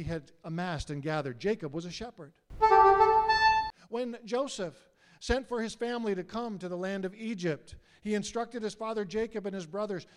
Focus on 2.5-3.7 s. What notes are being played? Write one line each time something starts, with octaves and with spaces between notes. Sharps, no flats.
A4
G4
G4
A4
A5